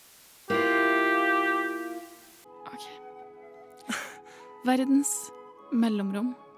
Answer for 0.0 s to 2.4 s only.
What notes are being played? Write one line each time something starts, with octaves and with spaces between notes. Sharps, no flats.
A#3 E4 F4 G4